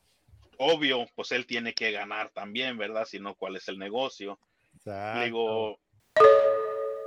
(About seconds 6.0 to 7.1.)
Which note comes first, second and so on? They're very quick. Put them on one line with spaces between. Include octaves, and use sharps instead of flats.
D#5 A4 C#5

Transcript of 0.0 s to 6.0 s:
Obvio, pues él tiene que ganar también, ¿verdad? Si no, ¿cuál es el negocio? Le digo,